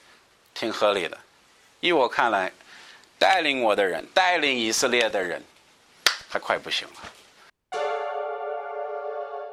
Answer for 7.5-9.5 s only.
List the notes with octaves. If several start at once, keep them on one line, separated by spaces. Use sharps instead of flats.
G#4 A4 C#5 D5 F5 F#5